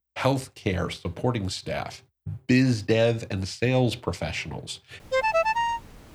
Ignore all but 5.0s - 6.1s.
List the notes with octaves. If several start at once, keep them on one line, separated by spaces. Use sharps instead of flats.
C5
A5
E5
A5
A#5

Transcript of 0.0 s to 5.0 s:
healthcare supporting staff, biz dev and sales professionals,